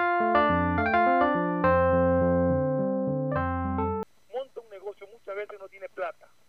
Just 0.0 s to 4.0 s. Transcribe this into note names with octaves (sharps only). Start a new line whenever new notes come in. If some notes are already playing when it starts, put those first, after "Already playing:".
Already playing: F4 F5
A3
D4 D5
F2
A3 F5
G5
F4 F5
C4
D4 D5
F3
F2 C4 C5
F2
F2
D3
G3
D3
D5
F2 C4 C5
G3
A4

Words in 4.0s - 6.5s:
monta un negocio muchas veces no tiene plata,